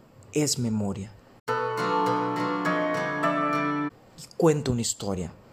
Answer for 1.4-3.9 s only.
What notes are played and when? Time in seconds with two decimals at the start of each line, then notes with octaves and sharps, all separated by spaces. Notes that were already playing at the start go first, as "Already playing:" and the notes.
1.48 B2 A4 B4
1.77 F#3 A3 D4 F4
2.06 B2
2.36 F#3 A3 D4 F4
2.65 F2 C#5 D#5
2.94 D3 G3
3.23 F2 D5 E5
3.53 D3 G3